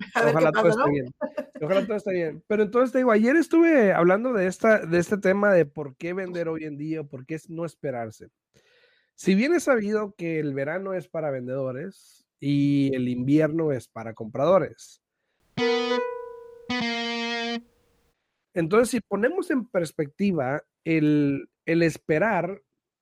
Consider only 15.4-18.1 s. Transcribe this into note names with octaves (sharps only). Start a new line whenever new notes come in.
B3 A#4
B4
B3
A#3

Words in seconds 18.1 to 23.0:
Entonces, si ponemos en perspectiva el, el esperar,